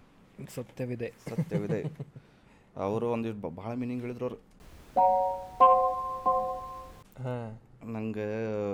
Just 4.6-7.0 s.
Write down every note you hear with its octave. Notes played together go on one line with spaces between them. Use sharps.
C#5 F#5 A#5
C5 F#5 C6
C5 F#5 C6